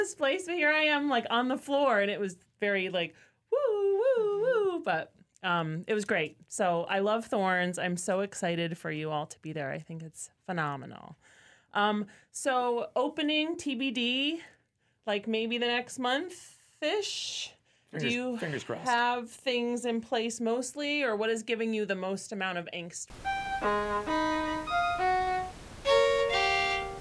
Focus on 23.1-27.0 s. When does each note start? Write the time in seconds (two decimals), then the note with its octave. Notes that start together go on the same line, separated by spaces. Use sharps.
23.25 G5
23.62 G#3
24.07 D#4 B5
24.67 F5 D#6
24.99 F#4
25.85 A#4 C#5
26.30 G4 F5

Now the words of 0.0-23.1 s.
this place, but here I am like on the floor. And it was very like, woo, woo, woo. But um, it was great. So I love Thornes. I'm so excited for you all to be there. I think it's phenomenal. Um, so opening TBD, like maybe the next month ish. Do you fingers crossed. have things in place mostly, or what is giving you the most amount of angst